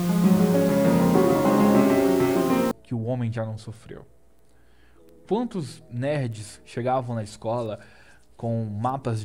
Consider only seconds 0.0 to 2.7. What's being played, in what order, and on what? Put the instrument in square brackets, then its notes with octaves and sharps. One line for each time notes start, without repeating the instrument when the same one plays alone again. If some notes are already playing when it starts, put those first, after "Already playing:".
Already playing: [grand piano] F3
[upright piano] G#3
[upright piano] G#2 [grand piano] F#3
[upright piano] G#2 [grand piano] G#3
[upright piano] C#4
C#3
[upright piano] F2 [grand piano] A#3
[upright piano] F2 [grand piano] C4
[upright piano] C#3 [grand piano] F#4
[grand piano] F4
[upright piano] C#3 [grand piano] D#4
[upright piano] G#3 [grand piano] C4
[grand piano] C#4
[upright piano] G#3 [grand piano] C4
[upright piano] C3 [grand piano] C#4
[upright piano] C3
F#3
C3
[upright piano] F3 [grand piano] C4
[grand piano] A#3 [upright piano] C4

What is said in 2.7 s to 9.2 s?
que o homem já não sofreu? Quantos nerds chegavam na escola com mapas